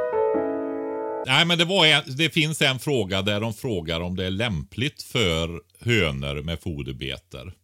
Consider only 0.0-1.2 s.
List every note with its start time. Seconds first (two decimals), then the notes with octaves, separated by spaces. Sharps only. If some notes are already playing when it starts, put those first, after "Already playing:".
Already playing: B4 D#5
0.13 A4 C#5
0.34 C#4 E4